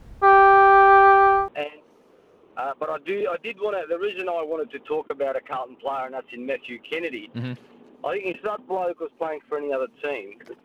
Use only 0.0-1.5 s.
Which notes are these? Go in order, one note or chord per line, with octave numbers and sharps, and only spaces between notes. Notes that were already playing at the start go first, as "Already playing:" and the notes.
G4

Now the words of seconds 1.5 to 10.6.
and uh, but I do, I did want to. The reason I wanted to talk about a Carlton player, and that's in Matthew Kennedy. Mhm. I think if that bloke was playing for any other team,